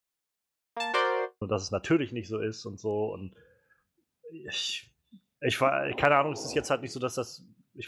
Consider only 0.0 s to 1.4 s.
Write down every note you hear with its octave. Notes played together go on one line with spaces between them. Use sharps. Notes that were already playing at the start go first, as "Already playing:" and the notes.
A#3 A5
F#4 A#4 C5 D5 C6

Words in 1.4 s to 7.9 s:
und dass es natürlich nicht so ist und so. Und ich, ich war, keine Ahnung, es ist jetzt halt nicht so, dass das. Ich